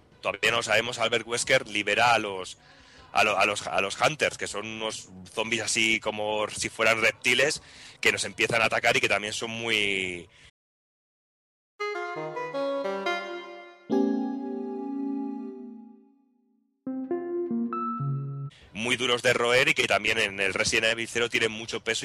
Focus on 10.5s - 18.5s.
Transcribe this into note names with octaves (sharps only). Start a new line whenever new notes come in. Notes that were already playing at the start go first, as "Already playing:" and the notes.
G#4
F4
D#3
B4
C#4
G3
F4
A3 B3 C#4 G4 G#5
C4
F4
A#3
E6
C#3